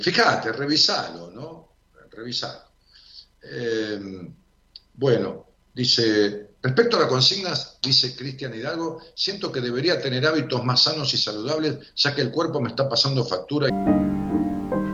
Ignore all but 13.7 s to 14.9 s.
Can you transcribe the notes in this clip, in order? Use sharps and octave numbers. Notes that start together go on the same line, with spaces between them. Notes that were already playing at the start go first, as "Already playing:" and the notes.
Already playing: D3 G3 F5
D#2 D3 G3 D#5
D#2 D3 G3
D#3 G3 C5